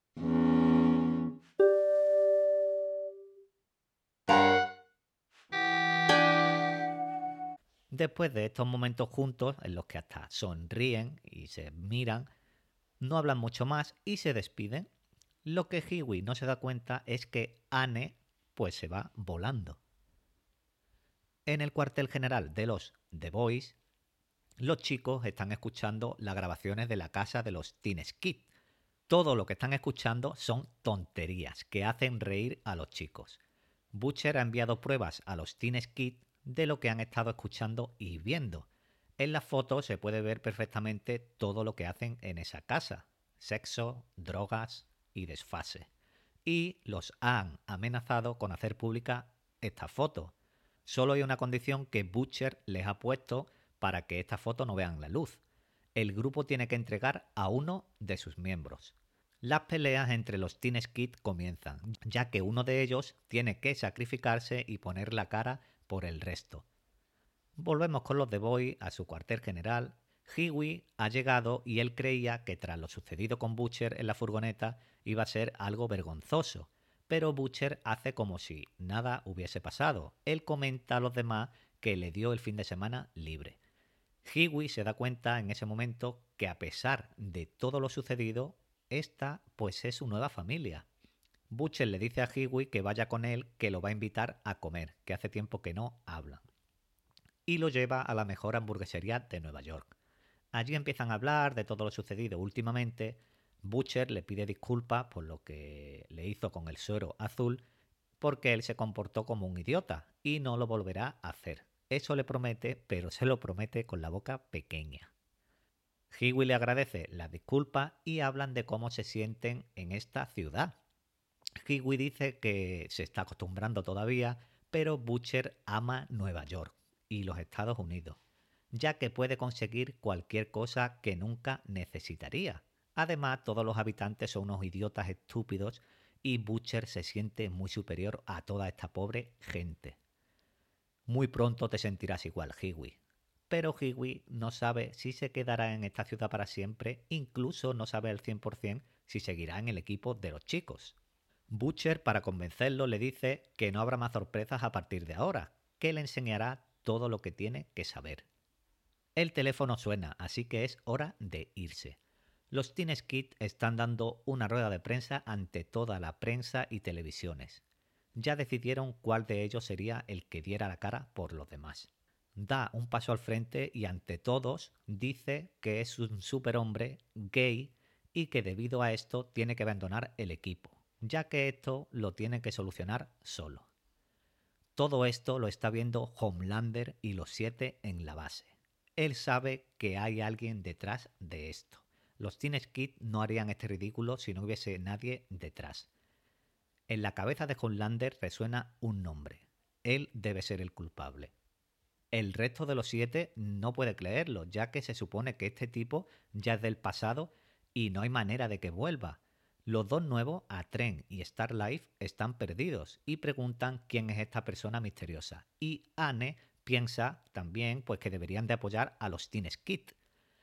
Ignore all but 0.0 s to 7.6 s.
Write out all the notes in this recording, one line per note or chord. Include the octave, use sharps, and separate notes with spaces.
E2 C#4
G4 D5
G2 A#4 C#5 F5 F#5 A#5
E3 G4 F#5
D4 G5 G#5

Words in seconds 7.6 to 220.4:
Después de estos momentos juntos, en los que hasta sonríen y se miran, no hablan mucho más y se despiden. Lo que Hiwi no se da cuenta es que Anne pues se va volando. En el cuartel general de los The Boys, los chicos están escuchando las grabaciones de la casa de los Teen Skid. Todo lo que están escuchando son tonterías que hacen reír a los chicos. Butcher ha enviado pruebas a los Teen Skid de lo que han estado escuchando y viendo. En las fotos se puede ver perfectamente todo lo que hacen en esa casa. Sexo, drogas y desfase. Y los han amenazado con hacer pública esta foto. Solo hay una condición que Butcher les ha puesto para que esta foto no vean la luz. El grupo tiene que entregar a uno de sus miembros. Las peleas entre los Teen Skid comienzan, ya que uno de ellos tiene que sacrificarse y poner la cara por el resto. Volvemos con los The Boy a su cuartel general. Hiwi ha llegado y él creía que tras lo sucedido con Butcher en la furgoneta iba a ser algo vergonzoso, pero Butcher hace como si nada hubiese pasado. Él comenta a los demás que le dio el fin de semana libre. Hiwi se da cuenta en ese momento que a pesar de todo lo sucedido, esta pues es su nueva familia. Butcher le dice a Hiwi que vaya con él, que lo va a invitar a comer, que hace tiempo que no hablan. Y lo lleva a la mejor hamburguesería de Nueva York. Allí empiezan a hablar de todo lo sucedido últimamente. Butcher le pide disculpas por lo que le hizo con el suero azul porque él se comportó como un idiota y no lo volverá a hacer. Eso le promete, pero se lo promete con la boca pequeña. Hiwi le agradece la disculpa y hablan de cómo se sienten en esta ciudad. Hiwi dice que se está acostumbrando todavía, pero Butcher ama Nueva York y los Estados Unidos, ya que puede conseguir cualquier cosa que nunca necesitaría. Además, todos los habitantes son unos idiotas estúpidos y Butcher se siente muy superior a toda esta pobre gente. Muy pronto te sentirás igual, Hiwi. Pero Hiwi no sabe si se quedará en esta ciudad para siempre, incluso no sabe al 100% si seguirá en el equipo de los chicos. Butcher, para convencerlo, le dice que no habrá más sorpresas a partir de ahora, que le enseñará todo lo que tiene que saber. El teléfono suena, así que es hora de irse. Los Teen Skid están dando una rueda de prensa ante toda la prensa y televisiones. Ya decidieron cuál de ellos sería el que diera la cara por los demás. Da un paso al frente y ante todos dice que es un superhombre gay y que debido a esto tiene que abandonar el equipo, ya que esto lo tiene que solucionar solo. Todo esto lo está viendo Homelander y los siete en la base. Él sabe que hay alguien detrás de esto. Los Teen Skid no harían este ridículo si no hubiese nadie detrás. En la cabeza de Homelander resuena un nombre. Él debe ser el culpable. El resto de los siete no puede creerlo, ya que se supone que este tipo ya es del pasado y no hay manera de que vuelva. Los dos nuevos, Atren y Star Life, están perdidos y preguntan quién es esta persona misteriosa. Y Anne piensa también pues, que deberían de apoyar a los Teen Skid.